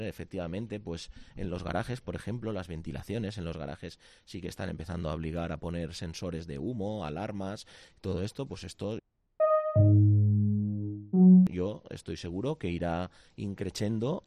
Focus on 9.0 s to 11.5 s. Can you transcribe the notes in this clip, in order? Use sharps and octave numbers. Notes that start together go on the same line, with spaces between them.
D#5
G#2
F#3